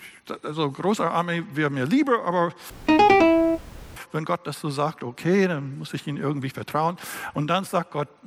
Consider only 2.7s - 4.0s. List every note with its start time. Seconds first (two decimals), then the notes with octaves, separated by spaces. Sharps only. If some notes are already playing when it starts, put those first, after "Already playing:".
2.89 D#4
2.99 G#4
3.10 G4
3.20 E4